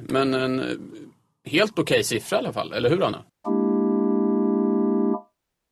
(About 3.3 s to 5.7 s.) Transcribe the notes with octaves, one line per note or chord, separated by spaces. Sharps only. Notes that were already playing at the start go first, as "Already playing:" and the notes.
G#3 A#3 D4 E4 G4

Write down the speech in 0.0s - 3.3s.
Men en helt okej okay siffra i alla fall, eller hur Anna?